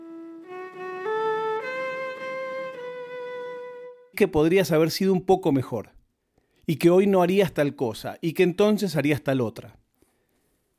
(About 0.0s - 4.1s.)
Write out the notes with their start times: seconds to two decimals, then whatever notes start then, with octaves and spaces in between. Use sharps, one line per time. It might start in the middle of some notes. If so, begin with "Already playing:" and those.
Already playing: E4
0.47 F#4
0.77 F#4
1.05 A4
1.63 C5
2.21 C5
2.78 B4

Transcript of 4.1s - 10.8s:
que podrías haber sido un poco mejor. Y que hoy no harías tal cosa, y que entonces harías tal otra.